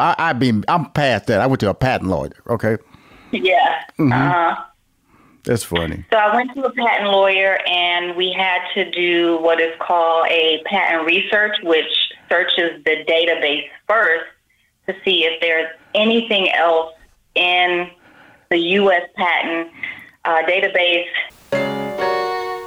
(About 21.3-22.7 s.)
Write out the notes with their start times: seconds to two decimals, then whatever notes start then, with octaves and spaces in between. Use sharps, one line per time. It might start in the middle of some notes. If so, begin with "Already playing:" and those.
21.52 C#3 F#3 G#3 C#5 D5 C7
21.98 F#4 G4 A#4 C#5 A#5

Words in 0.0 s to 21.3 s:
I, I been, I'm past that. I went to a patent lawyer. Okay. Yeah. Mm-hmm. Uh-huh. That's funny. So I went to a patent lawyer, and we had to do what is called a patent research, which searches the database first to see if there's anything else in the U.S. patent uh, database